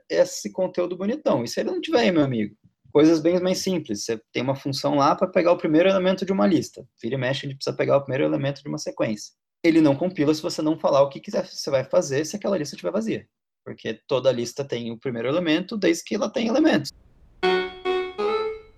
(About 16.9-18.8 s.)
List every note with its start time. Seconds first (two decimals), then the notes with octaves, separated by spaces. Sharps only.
17.43 F#4
17.85 F#4
18.18 G#4
18.28 A4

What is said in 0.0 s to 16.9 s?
esse conteúdo bonitão. E se ele não tiver aí, meu amigo? Coisas bem mais simples. Você tem uma função lá para pegar o primeiro elemento de uma lista. Vira e mexe, a gente precisa pegar o primeiro elemento de uma sequência ele não compila se você não falar o que quiser, você vai fazer se aquela lista estiver vazia. Porque toda lista tem o primeiro elemento, desde que ela tem elementos.